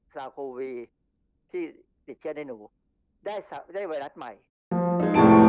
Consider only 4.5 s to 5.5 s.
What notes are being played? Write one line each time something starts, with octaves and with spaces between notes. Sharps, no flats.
F3
G#3 D#4
F1 A2 C3 A5 D7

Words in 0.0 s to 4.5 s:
SARS-CoV ที่ติดเชื้อในหนูได้สะได้ไวรัสใหม่